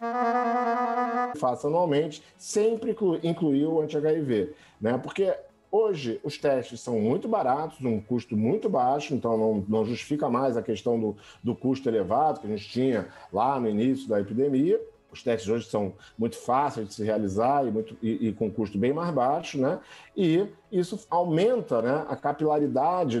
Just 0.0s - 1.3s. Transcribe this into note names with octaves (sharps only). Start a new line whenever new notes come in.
A#3
B3
A#3
B3
A#3
B3
A#3
B3
A#3
B3
A#3
B3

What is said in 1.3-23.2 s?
faça anualmente, sempre incluir o anti-HIV. Né, porque Hoje, os testes são muito baratos, um custo muito baixo, então não, não justifica mais a questão do, do custo elevado que a gente tinha lá no início da epidemia. Os testes hoje são muito fáceis de se realizar e, muito, e, e com custo bem mais baixo, né? E isso aumenta né, a capilaridade,